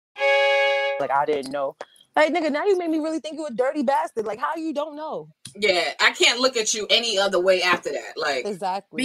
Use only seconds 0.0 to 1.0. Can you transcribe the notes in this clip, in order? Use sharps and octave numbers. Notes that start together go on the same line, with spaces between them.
G#4 C#5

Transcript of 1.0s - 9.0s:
Like I didn't know." Like nigga, now you made me really think you a dirty bastard. Like how you don't know Yeah, I can't look at you any other way after that. Like, exactly?